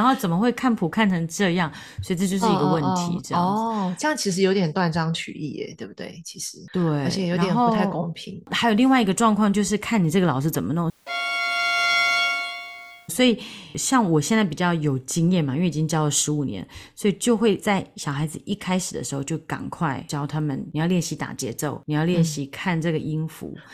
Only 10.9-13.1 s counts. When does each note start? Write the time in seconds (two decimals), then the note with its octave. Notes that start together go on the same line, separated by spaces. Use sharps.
11.08 F5 C#6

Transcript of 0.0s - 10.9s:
然后怎么会看谱看成这样？所以这就是一个问题，这样哦，这样其实有点断章取义耶，对不对？其实对，而且有点不太公平。还有另外一个状况就是看你这个老师怎么弄。